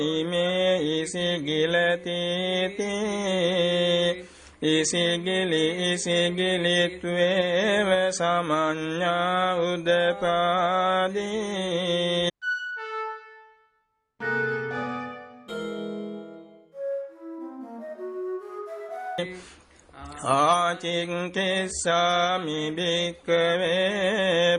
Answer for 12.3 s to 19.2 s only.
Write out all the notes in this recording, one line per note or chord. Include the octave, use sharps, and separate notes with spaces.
F#6
A4
C3 A#3 G#4 A4 A#5 F#6 A#6
B3 D5 F#5 G#5 D#6
E3 G#3 A#4 C6
C#5
E4
C4
A#3
D#5
F#4
G#4
E5
F#5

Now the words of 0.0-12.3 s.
ඉමේ ඉසිගිලතිති. ඉසිගිලි ඉසිගිලිත්වේව සමඤ්ඤා උදපාදී.